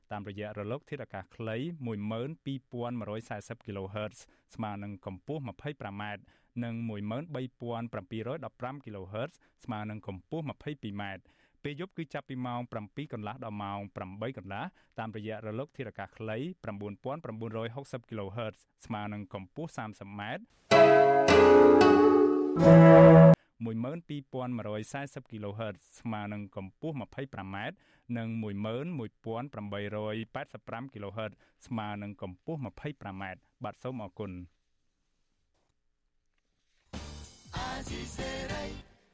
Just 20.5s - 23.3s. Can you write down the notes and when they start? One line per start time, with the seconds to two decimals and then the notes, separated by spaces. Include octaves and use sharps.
20.71 C#3 E4 F5
21.28 F2 D4 G#4
21.81 F#4
22.61 E3 C#5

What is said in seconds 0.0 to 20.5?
តាមរយៈរលកធាតុអាកាសខ្លី 12140 kHz ស្មើនឹងកម្ពស់ 25m និង13715 kHz ស្មើនឹងកម្ពស់ 22m ពេលយប់គឺចាប់ពីម៉ោង7កន្លះដល់ម៉ោង8កន្លះ តាមរយៈរលកធារកាសខ្លី 9960 kHz ស្មើនឹងកម្ពស់ 30m